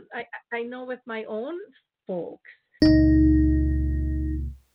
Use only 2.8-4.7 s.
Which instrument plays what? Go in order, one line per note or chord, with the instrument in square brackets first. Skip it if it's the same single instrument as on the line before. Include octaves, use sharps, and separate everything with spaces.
[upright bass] C#2 A#2 [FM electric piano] D#4